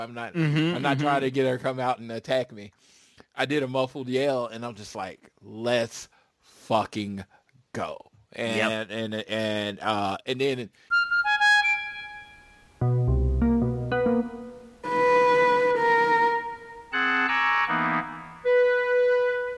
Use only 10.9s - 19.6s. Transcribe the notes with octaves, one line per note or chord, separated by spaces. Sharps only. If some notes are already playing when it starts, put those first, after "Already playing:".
F6
F6
G#5
G#5
D7
B2
C2
A#3
B2
B3
A#3
B4
A#4
C4 G#4 F#5 A5 F#6
G#5 A#5 C#6 D6 E6 F#6
E3 A#3 B3 D#4
B4